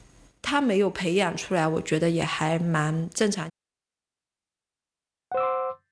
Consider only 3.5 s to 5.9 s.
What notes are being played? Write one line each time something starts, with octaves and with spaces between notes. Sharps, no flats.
C5 F#5 C6 D6 E6